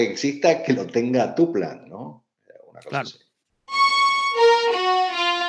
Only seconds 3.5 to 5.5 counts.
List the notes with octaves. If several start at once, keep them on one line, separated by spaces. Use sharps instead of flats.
C#6
A#4
F#4
F4